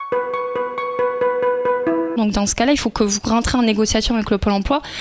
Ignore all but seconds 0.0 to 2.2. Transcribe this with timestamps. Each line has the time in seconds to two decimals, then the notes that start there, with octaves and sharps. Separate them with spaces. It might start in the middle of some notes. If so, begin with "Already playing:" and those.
Already playing: C#6
0.12 B4
0.34 C#6
0.56 B4
0.78 C#6
0.99 B4
1.21 B4
1.43 B4
1.65 B4
1.87 E4